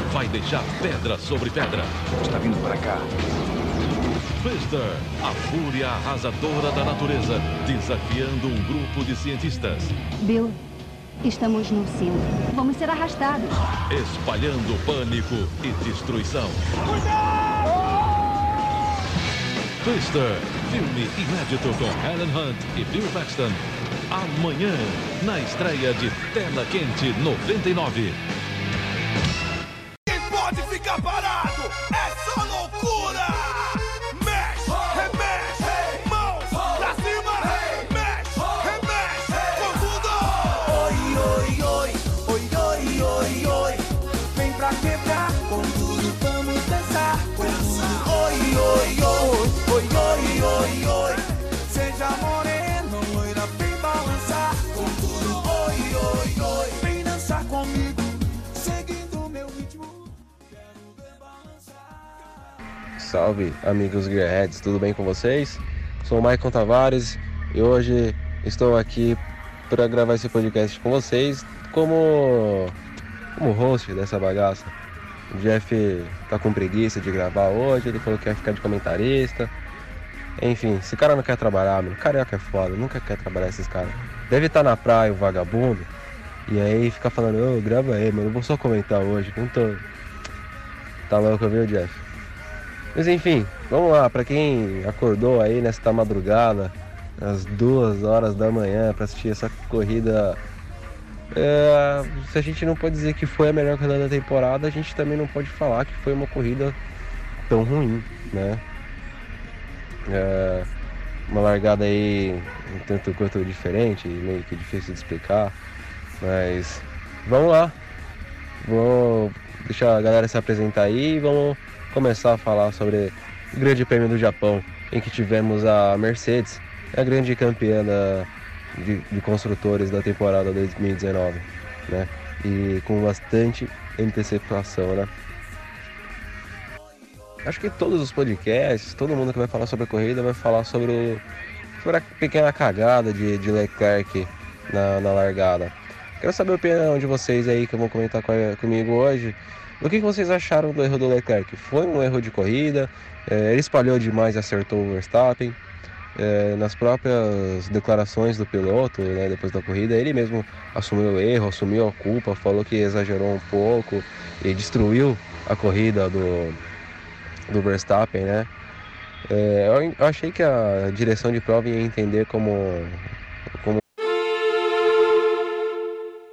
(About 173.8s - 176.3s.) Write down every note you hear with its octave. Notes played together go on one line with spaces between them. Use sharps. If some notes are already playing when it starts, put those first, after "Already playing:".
F4 A4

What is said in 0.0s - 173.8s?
vai deixar pedra sobre pedra. Está vindo para cá. Fister, a fúria arrasadora da natureza, desafiando um grupo de cientistas. Bill, estamos no centro. Vamos ser arrastados. Espalhando pânico e destruição. Twister, filme inédito com Helen Hunt e Bill Paxton. Amanhã, na estreia de Tela Quente 99. Salve, amigos Gearheads, tudo bem com vocês? Sou o Maicon Tavares e hoje estou aqui para gravar esse podcast com vocês como, como host dessa bagaça. O Jeff tá com preguiça de gravar hoje, ele falou que ia ficar de comentarista. Enfim, esse cara não quer trabalhar, mano. Carioca é foda, nunca quer trabalhar esses caras. Deve estar na praia o vagabundo. E aí fica falando, ô, grava aí, mano. Eu vou só comentar hoje. Não tô. Tá louco, viu, Jeff? Mas enfim, vamos lá, pra quem acordou aí nesta madrugada, às duas horas da manhã, pra assistir essa corrida. É, se a gente não pode dizer que foi a melhor corrida da temporada, a gente também não pode falar que foi uma corrida tão ruim, né? É, uma largada aí um tanto quanto diferente, meio que difícil de explicar, mas vamos lá, vou deixar a galera se apresentar aí e vamos começar a falar sobre o Grande Prêmio do Japão, em que tivemos a Mercedes, a grande campeã da, de, de construtores da temporada 2019, né? E com bastante antecipação, né? Acho que todos os podcasts, todo mundo que vai falar sobre a corrida vai falar sobre, sobre a pequena cagada de, de Leclerc na, na largada. Quero saber a opinião de vocês aí que vão comentar com a, comigo hoje. O que, vocês acharam do erro do Leclerc? Foi um erro de corrida? É, ele espalhou demais e acertou o Verstappen? É, nas próprias declarações do piloto, né, depois da corrida, ele mesmo assumiu o erro, assumiu a culpa, falou que exagerou um pouco e destruiu a corrida do, do Verstappen, né? É, eu achei que a direção de prova ia entender como como